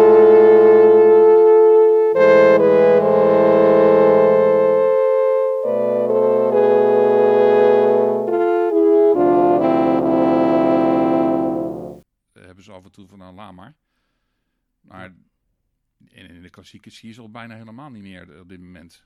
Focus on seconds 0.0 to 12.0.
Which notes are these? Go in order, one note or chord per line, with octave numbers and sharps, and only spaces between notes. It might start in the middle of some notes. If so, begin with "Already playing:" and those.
Already playing: A2 G#3 F4 A4
A2 E3 G#3 A4 C5
G#4 B4
A4 C5
B2 A3 B4 D5
A4 C5
G#4 B4
F4 A4
E4 G#4
D2 C3 F3 D4 F4
C4 E4
C4 E4